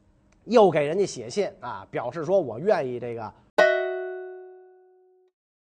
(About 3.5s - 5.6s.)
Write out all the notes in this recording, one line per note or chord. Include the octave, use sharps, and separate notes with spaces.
F#4 D#5 E5